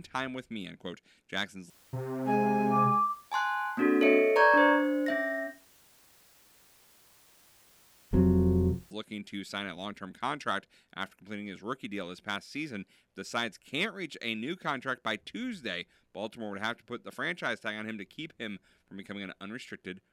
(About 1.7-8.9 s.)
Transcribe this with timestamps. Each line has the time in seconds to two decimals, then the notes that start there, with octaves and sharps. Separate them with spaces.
1.93 C3
2.26 G#3 G#5
2.71 D6
3.32 G#5 A5 C6 F#6
3.77 A#3 C4 D4 F#4 A4
4.01 A4 C#5 D#5 E5 C#7
4.36 B4 D5 A#5 C#6 G6 G#6
4.53 D4 C5
5.06 C#4 E5 A#6
8.13 F1 F3 F#3 C4